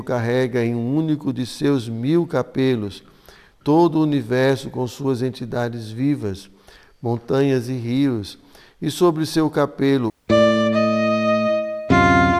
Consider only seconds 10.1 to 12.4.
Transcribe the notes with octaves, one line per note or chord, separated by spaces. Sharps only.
A2 D5
D#5
D1 F#2 C3 F4